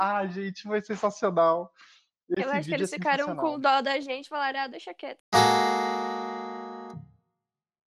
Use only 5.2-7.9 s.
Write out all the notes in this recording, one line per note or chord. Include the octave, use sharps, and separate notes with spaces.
G#3 A#3 F#4 G#4 A4